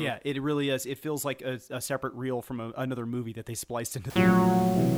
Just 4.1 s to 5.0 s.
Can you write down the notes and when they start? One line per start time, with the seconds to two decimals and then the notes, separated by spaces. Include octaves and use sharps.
4.15 A#2 F3 F#3 A3 C#4 F#4
4.75 C3 E3